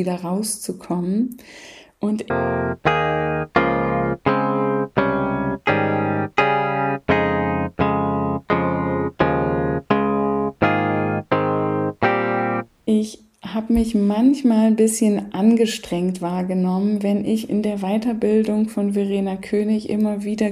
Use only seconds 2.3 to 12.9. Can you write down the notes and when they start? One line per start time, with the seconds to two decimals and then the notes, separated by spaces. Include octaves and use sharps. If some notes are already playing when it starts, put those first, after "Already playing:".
Already playing: F2 C3 F3 A#3
2.85 D#2 D#3 A#3 D#4 G#4
3.56 C#2 C#3 F3 A#3 F4
4.26 C#3 G#3 C4
4.97 C#2 C3 G3 C#4
5.67 G#2 D#3 G3 C#4 G#4
6.38 C#3 G3 C#4 G#4
7.09 F2 C#3 G#3 D#4 G#4
7.79 F2 C#3 G#3
8.50 F2 C#3 F3 G#3
9.20 D#2 C#3 F3 G#3
9.91 C#2 C#3 G#3
10.62 G#2 D#3 A#3 F4 G#4
11.32 G#2 D#3 G#3 C4
12.03 A#2 G3 C4 G4